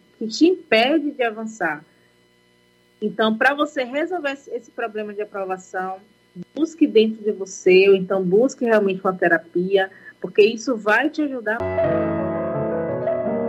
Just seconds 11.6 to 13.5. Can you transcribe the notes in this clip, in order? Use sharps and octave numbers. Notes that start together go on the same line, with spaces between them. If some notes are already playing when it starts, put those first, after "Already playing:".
Already playing: F#2 E5
E5
C#3 E3 A3 D#5
F#2 C#5
C5
C#3 E3 A3 A4
B4
B2 C#5
D#5
E5
G3 A#3 D#5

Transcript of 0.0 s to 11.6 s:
que te impede de avançar. Então, para você resolver esse problema de aprovação, busque dentro de você, ou então busque realmente uma terapia, porque isso vai te ajudar